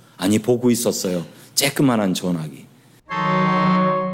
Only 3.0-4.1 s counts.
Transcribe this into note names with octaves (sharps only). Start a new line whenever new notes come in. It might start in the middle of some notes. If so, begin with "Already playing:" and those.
D#3 F#3 D#4 A4 C#5 C6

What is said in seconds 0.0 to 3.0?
아니 보고 있었어요. 쬐끄만한 전화기.